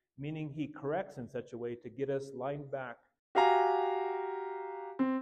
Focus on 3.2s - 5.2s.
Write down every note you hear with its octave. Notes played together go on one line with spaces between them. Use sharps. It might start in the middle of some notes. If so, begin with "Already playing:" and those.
F#4 G4 F5 G#5 A#5
C4